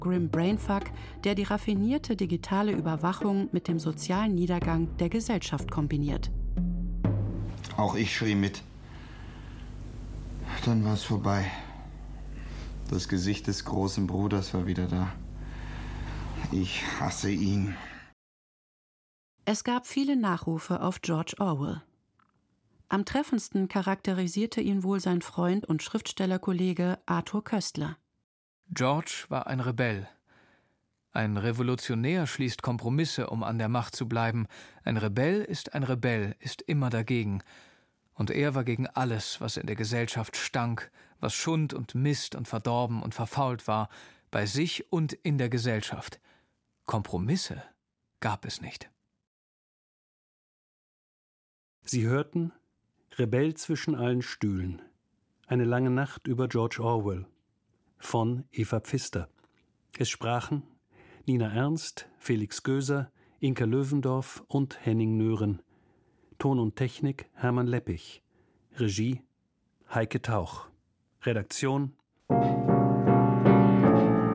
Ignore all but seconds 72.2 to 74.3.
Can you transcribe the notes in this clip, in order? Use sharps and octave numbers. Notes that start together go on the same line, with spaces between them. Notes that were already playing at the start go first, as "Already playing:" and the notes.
C#2 B2 G3 A#3
C#2 B2 G3 A#3
C#2 B2 G3 A#3
C#2 B2 G3 A#3
A#1 A2 E3 A3 C#4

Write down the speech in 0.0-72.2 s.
Grim Brainfuck, der die raffinierte digitale Überwachung mit dem sozialen Niedergang der Gesellschaft kombiniert. Auch ich schrie mit. Dann war es vorbei. Das Gesicht des großen Bruders war wieder da. Ich hasse ihn. Es gab viele Nachrufe auf George Orwell. Am treffendsten charakterisierte ihn wohl sein Freund und Schriftstellerkollege Arthur Köstler. George war ein Rebell. Ein Revolutionär schließt Kompromisse, um an der Macht zu bleiben. Ein Rebell ist ein Rebell, ist immer dagegen. Und er war gegen alles, was in der Gesellschaft stank, was Schund und Mist und verdorben und verfault war, bei sich und in der Gesellschaft. Kompromisse gab es nicht. Sie hörten Rebell zwischen allen Stühlen. Eine lange Nacht über George Orwell von Eva Pfister. Es sprachen Nina Ernst, Felix Göser, Inka Löwendorf und Henning Nören. Ton und Technik Hermann Leppich. Regie Heike Tauch. Redaktion